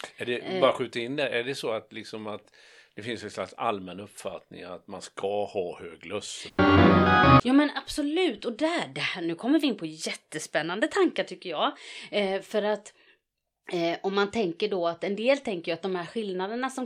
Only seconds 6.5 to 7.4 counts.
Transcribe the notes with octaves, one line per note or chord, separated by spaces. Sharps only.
F#2 D4 G4 C#5 F6
E3 F#3 G3 B3 F4
D#5
F#5 G#5 D#6
E2 C3 C#4 C#5 D#5 D#6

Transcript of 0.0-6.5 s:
Är det, eh, bara skjuta in det, är det så att liksom att det finns en slags allmän uppfattning att man ska ha hög lust?